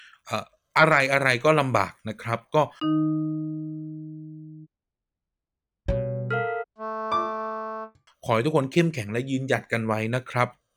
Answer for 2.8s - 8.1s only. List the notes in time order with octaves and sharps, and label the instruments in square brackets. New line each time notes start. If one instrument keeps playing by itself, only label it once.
[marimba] D#3 D#4
[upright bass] B2 G3 [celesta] C#5
[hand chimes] A4 A#4 F5 [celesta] F6
[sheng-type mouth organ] A3
[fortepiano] D6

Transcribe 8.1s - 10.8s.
ขอให้ทุกคนเข้มแข็งและยืนหยัดกันไว้นะครับ